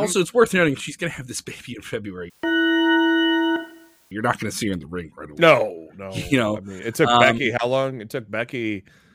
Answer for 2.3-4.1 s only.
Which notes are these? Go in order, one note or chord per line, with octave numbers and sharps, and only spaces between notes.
E4 A#5 F#6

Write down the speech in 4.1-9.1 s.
You're not going to see her in the ring right away. No, no. You know, I mean, it took um, Becky how long? It took Becky